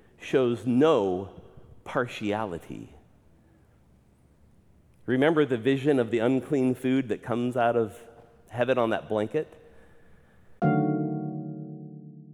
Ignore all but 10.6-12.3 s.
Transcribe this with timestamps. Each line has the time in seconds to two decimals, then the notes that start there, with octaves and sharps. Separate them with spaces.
10.62 D3 D#3 F#3 A3 F#4 F5